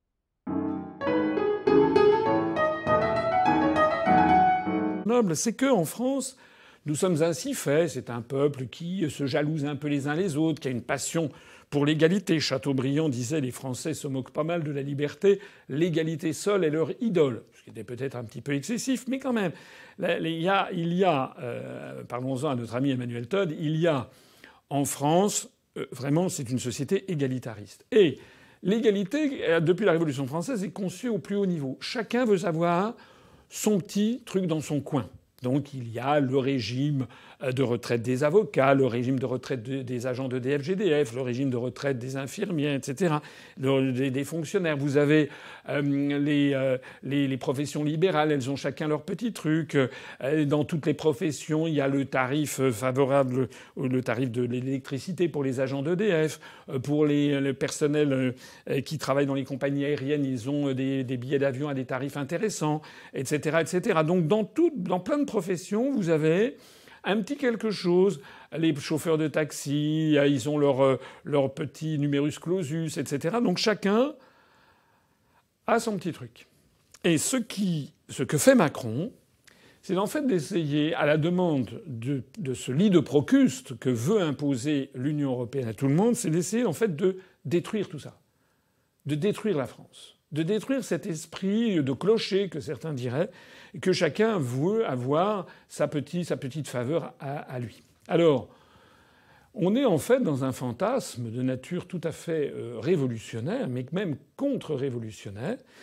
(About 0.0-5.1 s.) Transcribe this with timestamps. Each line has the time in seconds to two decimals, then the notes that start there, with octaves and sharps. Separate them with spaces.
0.47 F#2 D#3 A3
1.01 C#5
1.06 G#2 D#3 A3 B4
1.37 G#4
1.66 D#2 C#3 E3 A3 G#4
1.81 A4
1.96 G#4
2.12 A4
2.26 A2 E3 A3 C#5
2.56 D#5
2.86 E2 B2 A3 D#5
3.01 E5
3.16 E5
3.32 F#5
3.46 E2 D#3 A3 G#5
3.62 C#5
3.76 D#5
3.91 E5
4.06 E2 D#3 F#3 A3 F#5
4.18 G#5
4.29 F#5
4.66 G#2 F#3 A3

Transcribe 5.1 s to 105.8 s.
nobles, c'est que en France, nous sommes ainsi faits. C'est un peuple qui se jalouse un peu les uns les autres, qui a une passion pour l'égalité. Chateaubriand disait les Français se moquent pas mal de la liberté. L'égalité seule est leur idole, ce qui était peut-être un petit peu excessif, mais quand même. Il y a, euh, parlons-en à notre ami Emmanuel Todd, il y a en France euh, vraiment c'est une société égalitariste. Et L'égalité, euh, depuis la Révolution française, est conçue au plus haut niveau. Chacun veut savoir son petit truc dans son coin. Donc il y a le régime de retraite des avocats, le régime de retraite des agents de DFGDF, le régime de retraite des infirmiers, etc., des, fonctionnaires. Vous avez euh, les, les, professions libérales, elles ont chacun leur petit truc. dans toutes les professions, il y a le tarif favorable, le tarif de l'électricité pour les agents d'EDF. Pour les, le personnel qui travaillent dans les compagnies aériennes, ils ont des, des billets d'avion à des tarifs intéressants, etc., etc. Donc dans, tout, dans plein de professions, vous avez un petit quelque chose. Les chauffeurs de taxi, ils ont leur, euh, leur petit numerus clausus, etc. Donc chacun a son petit truc. Et ce, qui, ce que fait Macron, c'est en fait d'essayer, à la demande de, ce lit de Procuste que veut imposer l'Union européenne à tout le monde, c'est d'essayer en fait de détruire tout ça, de détruire la France, de détruire cet esprit de clocher que certains diraient, et que chacun veut avoir sa petite, faveur à, lui. Alors, on est en fait dans un fantasme de nature tout à fait euh, révolutionnaire, mais même contre-révolutionnaire.